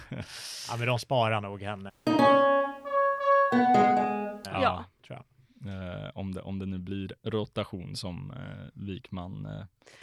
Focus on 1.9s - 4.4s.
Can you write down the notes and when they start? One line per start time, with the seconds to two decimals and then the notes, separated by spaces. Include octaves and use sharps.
2.07 D#4
2.19 C#4
2.85 C#5
3.19 C#5
3.52 B3 F#5
3.74 G#3
3.97 G#3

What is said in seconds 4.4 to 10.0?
Ja. Tror jag. eh, om, det, om det nu blir rotation som eh, Wikman eh,